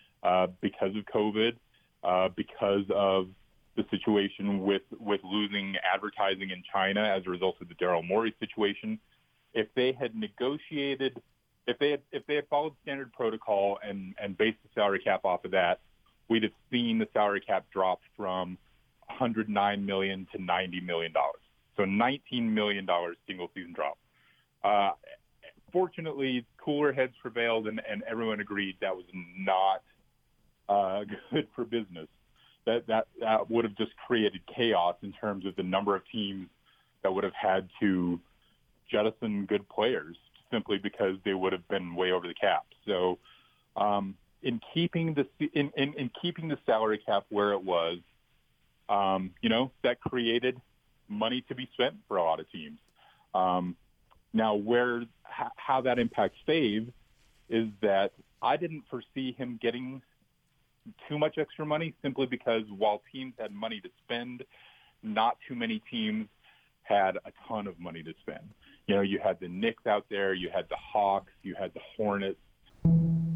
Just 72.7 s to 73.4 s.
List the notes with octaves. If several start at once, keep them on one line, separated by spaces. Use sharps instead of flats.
E3